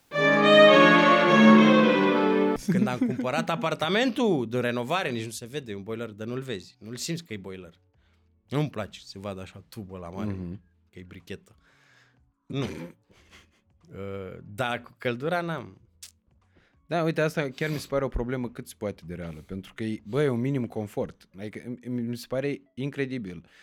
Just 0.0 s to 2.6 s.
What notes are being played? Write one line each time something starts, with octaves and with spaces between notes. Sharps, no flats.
D#3 G#3 C#4 D5
D#5
F3 A3 D4 C#5
D#3 F#3 A3 C#5
C5
G3 A#3 D4 B4
A4